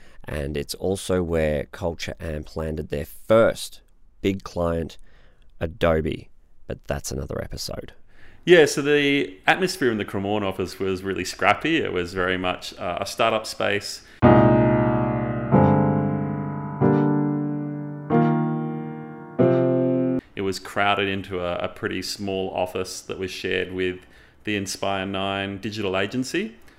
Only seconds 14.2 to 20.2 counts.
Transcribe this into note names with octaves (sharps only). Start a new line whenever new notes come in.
C2 A#2 G#3 D#4
G2 D3 G#3 C4
D3 G3 A#3 D4
D#3 A#3 F4
C3 F3 C4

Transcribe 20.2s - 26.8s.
It was crowded into a, a, pretty small office that was shared with the Inspire 9 digital agency.